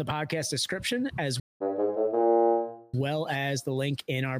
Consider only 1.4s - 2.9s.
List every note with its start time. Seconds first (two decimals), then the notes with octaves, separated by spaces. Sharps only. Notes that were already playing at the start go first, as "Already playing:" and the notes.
1.61 G2
1.78 G#2
1.96 A2
2.13 A#2